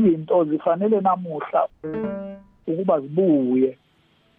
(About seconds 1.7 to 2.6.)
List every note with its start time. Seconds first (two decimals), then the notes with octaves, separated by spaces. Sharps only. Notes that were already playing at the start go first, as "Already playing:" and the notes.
1.84 D#3
1.94 A3
2.04 G3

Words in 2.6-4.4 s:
ukuba zibuye